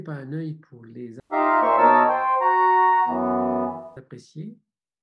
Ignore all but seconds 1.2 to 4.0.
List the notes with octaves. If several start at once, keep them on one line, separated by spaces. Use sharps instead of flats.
D#4 F4 G4 E5 F5 A#5
A#2 A#3 F4 C5 E5 C#6
B2 D#4 A#4 C#5 A5 E6
C5 G5
F#4 A#5
F#2 E3 B3